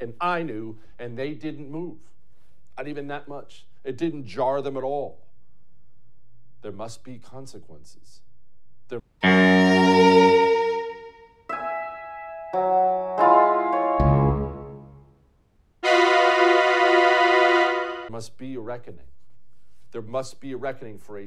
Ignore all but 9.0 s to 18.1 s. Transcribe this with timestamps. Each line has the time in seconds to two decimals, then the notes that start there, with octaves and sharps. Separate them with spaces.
9.24 F#2 A#4
11.49 E5 G#5
12.53 F#3
13.18 G#3 E4 F4
13.73 C#5
14.00 C#2
15.83 F4 F#4 B4 D#5 F5 B5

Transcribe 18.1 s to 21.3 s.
must be a reckoning. There must be a reckoning for a